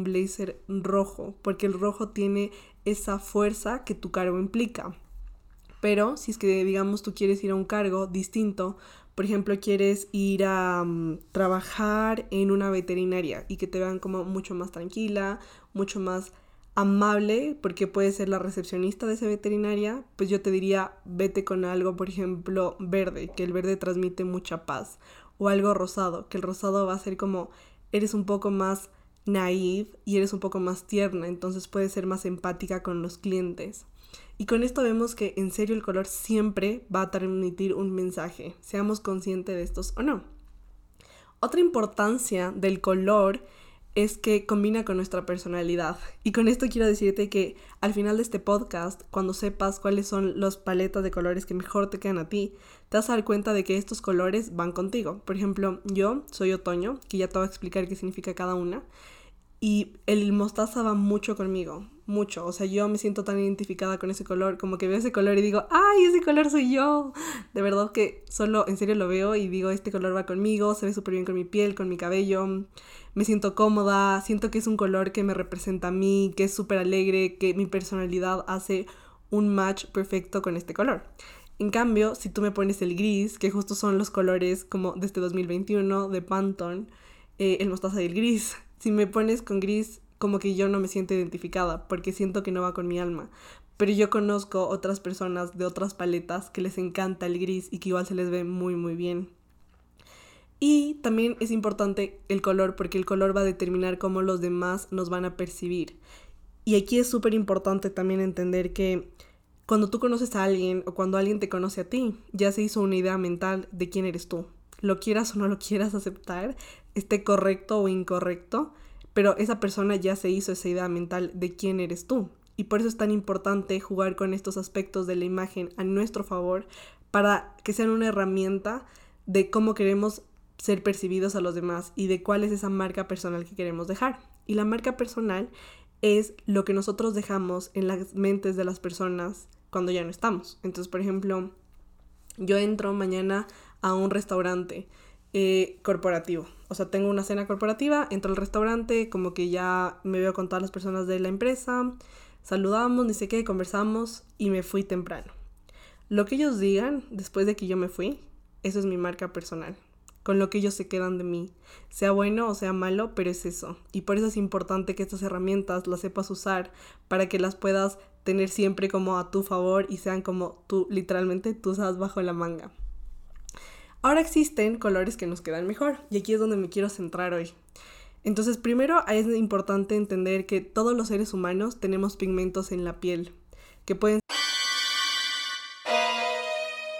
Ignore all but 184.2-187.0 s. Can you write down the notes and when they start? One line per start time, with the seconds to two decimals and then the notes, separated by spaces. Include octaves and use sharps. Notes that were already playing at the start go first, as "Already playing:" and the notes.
184.31 C#6 D6 F#6 G6 A6 B6
185.86 A#3 B4 D#5 F5
186.22 D#5